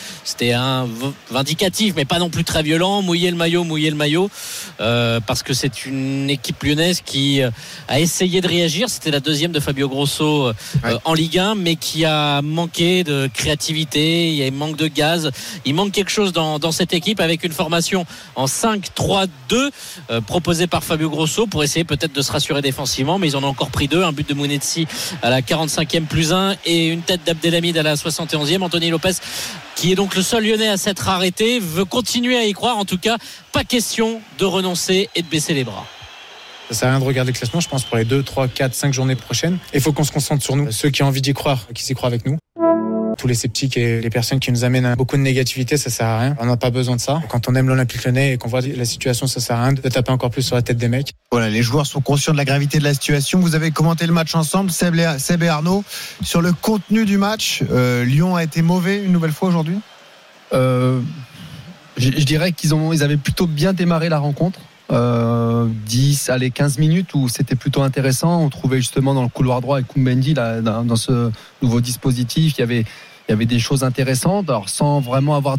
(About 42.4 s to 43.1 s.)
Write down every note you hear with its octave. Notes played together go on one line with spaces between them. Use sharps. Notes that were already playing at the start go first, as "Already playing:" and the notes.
A2 F#3 A3 E4